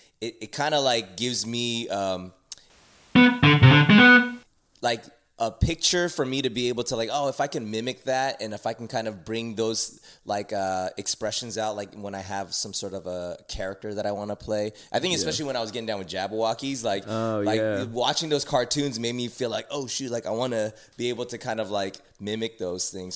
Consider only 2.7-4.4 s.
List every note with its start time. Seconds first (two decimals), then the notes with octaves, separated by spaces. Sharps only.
3.16 B3
3.44 D3
3.62 C3
3.71 D3
3.90 G#3
3.98 B3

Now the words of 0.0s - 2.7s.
it, it kind of like gives me, um,